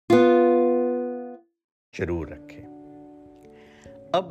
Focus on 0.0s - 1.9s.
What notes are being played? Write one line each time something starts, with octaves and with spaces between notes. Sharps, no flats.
B3 F4